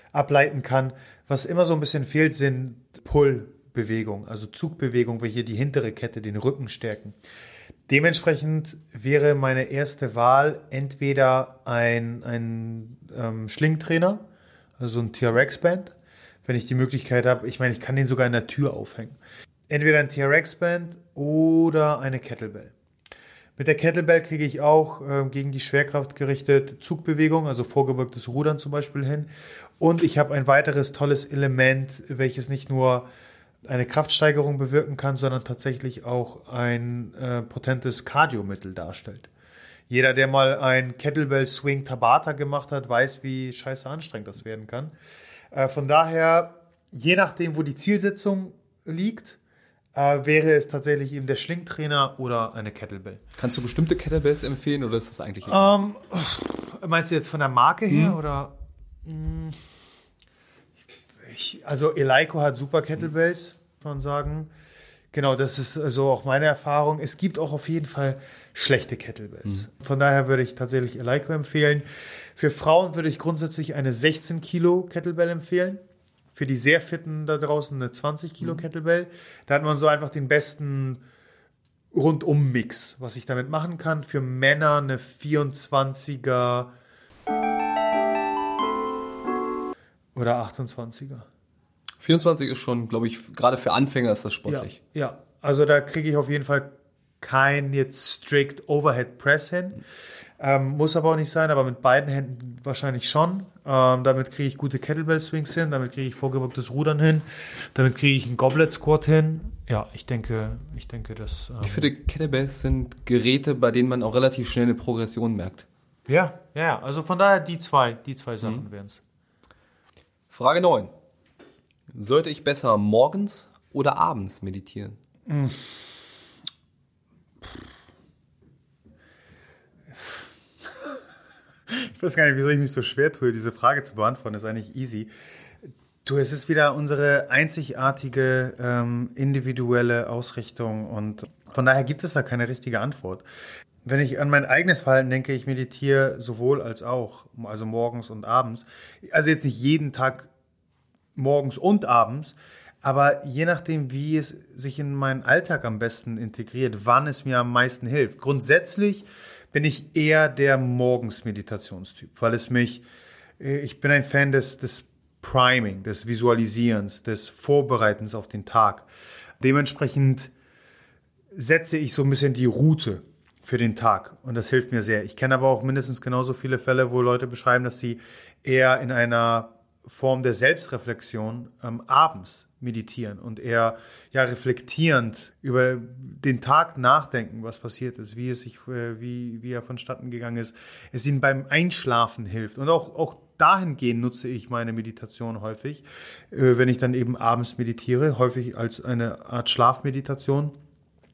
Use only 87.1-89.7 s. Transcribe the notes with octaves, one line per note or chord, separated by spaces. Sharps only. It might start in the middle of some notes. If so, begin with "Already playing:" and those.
A3 D4 A4 F#5
G5
A5
E5
A3 D4 G4 G5
A5
B5
A3 C4 F#4 A4 C6
B3 D4 F#4 A4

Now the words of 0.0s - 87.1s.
ableiten kann. Was immer so ein bisschen fehlt, sind Pull-Bewegungen, also Zugbewegung, welche die hintere Kette, den Rücken stärken. Dementsprechend wäre meine erste Wahl entweder ein, ein ähm, Schlingtrainer, also ein TRX-Band, wenn ich die Möglichkeit habe. Ich meine, ich kann den sogar in der Tür aufhängen. Entweder ein TRX-Band oder eine Kettlebell. Mit der Kettlebell kriege ich auch äh, gegen die Schwerkraft gerichtet Zugbewegung, also vorgebeugtes Rudern zum Beispiel hin. Und ich habe ein weiteres tolles Element, welches nicht nur eine Kraftsteigerung bewirken kann, sondern tatsächlich auch ein äh, potentes Kardiomittel darstellt. Jeder, der mal ein Kettlebell Swing Tabata gemacht hat, weiß, wie scheiße anstrengend das werden kann. Äh, von daher, je nachdem, wo die Zielsetzung liegt, äh, wäre es tatsächlich eben der Schlingtrainer oder eine Kettlebell. Kannst du bestimmte Kettlebells empfehlen oder ist das eigentlich? Ähm, meinst du jetzt von der Marke her hm. oder? Hm, ich, also Eleiko hat super Kettlebells, kann man sagen. Genau, das ist so auch meine Erfahrung. Es gibt auch auf jeden Fall schlechte Kettlebells. Mhm. Von daher würde ich tatsächlich Eleiko empfehlen. Für Frauen würde ich grundsätzlich eine 16 Kilo Kettlebell empfehlen für die sehr fitten da draußen eine 20 Kilo mhm. Kettlebell. Da hat man so einfach den besten Rundum-Mix, was ich damit machen kann. Für Männer eine 24er